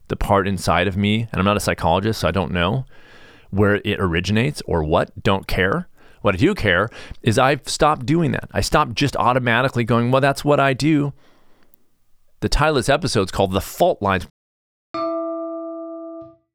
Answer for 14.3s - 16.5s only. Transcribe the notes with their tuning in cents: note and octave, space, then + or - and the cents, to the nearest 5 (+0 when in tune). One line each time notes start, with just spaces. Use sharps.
E4 -10 E5 +10 D6 +20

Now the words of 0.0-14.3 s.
The part inside of me, and I'm not a psychologist, so I don't know where it originates or what, don't care. What I do care is I've stopped doing that. I stopped just automatically going, well, that's what I do. The title of this episode is called The Fault Lines.